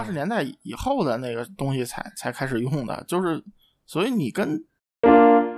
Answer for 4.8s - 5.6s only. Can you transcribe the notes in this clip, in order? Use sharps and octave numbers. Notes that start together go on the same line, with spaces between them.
A#3 D4 F4